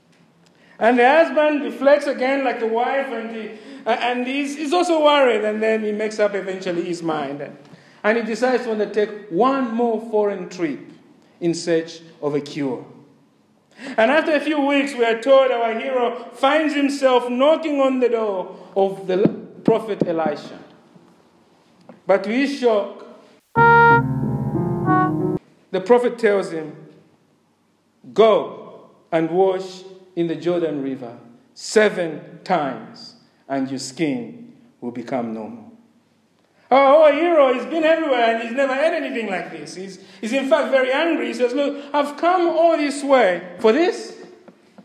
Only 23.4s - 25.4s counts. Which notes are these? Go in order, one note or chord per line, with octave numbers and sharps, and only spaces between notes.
D2 A#4
C3
E1
F3
D#3 F#4
F#3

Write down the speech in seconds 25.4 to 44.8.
the prophet tells him, Go and wash in the Jordan River seven times, and your skin will become normal. Oh, our hero, he's been everywhere and he's never had anything like this. He's, he's in fact very angry. He says, Look, I've come all this way for this?